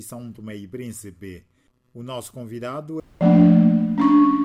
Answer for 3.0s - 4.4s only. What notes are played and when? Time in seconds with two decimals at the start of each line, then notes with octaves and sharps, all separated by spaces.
3.21 F3 A3 A#3 D4
3.98 C#4 D4 C#6